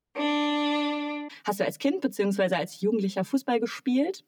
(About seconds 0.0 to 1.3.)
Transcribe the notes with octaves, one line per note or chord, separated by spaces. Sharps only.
D4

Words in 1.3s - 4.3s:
Hast du als Kind bzw. als Jugendlicher Fußball gespielt?